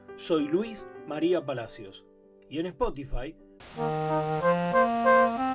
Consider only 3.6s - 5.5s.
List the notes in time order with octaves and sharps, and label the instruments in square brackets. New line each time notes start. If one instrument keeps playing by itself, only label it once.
[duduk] D#3 [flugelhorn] A#3
[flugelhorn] D#4
[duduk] F3 [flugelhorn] C5
[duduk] A#3 [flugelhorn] C5
[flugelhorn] C5
[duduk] C4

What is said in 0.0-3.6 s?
soy Luis María Palacios y en Spotify